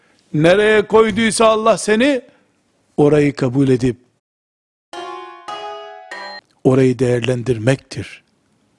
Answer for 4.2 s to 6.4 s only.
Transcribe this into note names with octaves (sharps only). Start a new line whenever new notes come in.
F4 F#4 G#5
G#4 E5 F#5 G#5
G3 A#6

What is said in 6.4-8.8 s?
orayı değerlendirmektir.